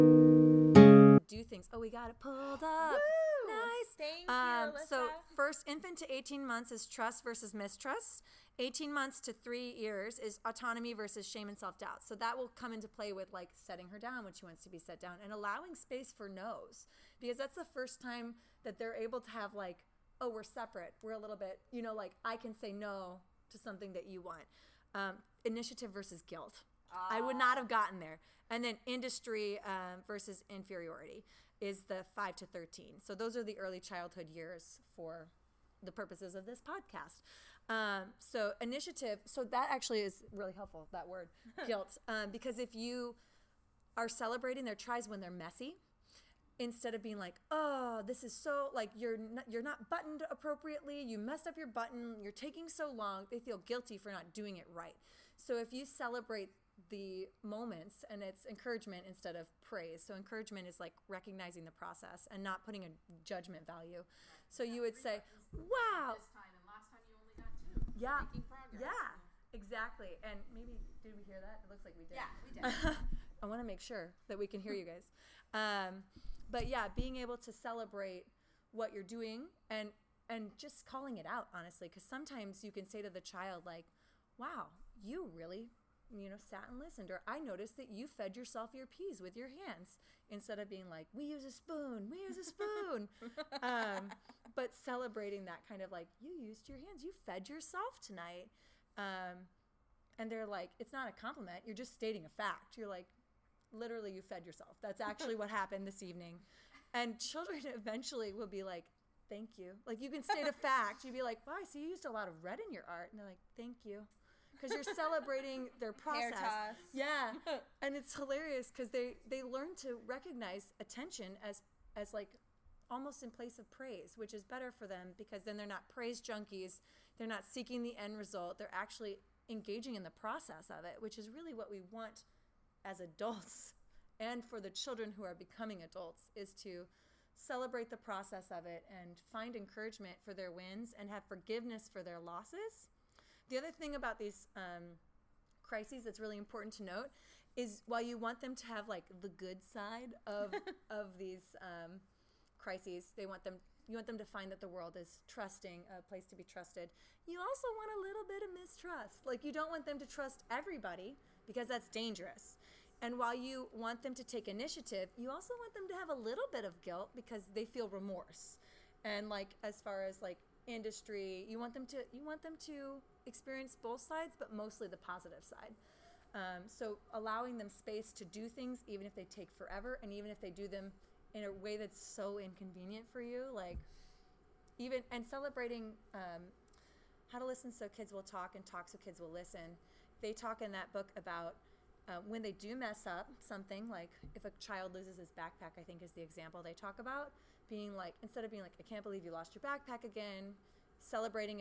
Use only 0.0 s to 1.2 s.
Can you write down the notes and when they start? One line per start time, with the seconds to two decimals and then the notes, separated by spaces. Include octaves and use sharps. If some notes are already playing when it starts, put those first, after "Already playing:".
Already playing: D#3 B3
0.75 C#3 G#3 C#4